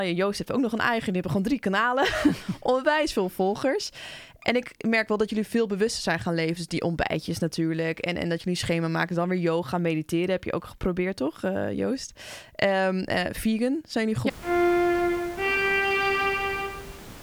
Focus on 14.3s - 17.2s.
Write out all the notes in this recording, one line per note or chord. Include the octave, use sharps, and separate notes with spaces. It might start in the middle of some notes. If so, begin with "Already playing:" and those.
F4
G4